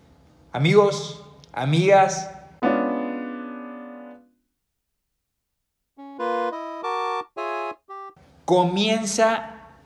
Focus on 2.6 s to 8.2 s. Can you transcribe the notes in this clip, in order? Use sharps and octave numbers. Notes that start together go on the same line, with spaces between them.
G#3 B3 C#4 D4 F4
C#4
A#3 F4 B4
E4 D#5
F#4 A#4 A5 D6
F4 G#4 C#5 E5 G#5
G4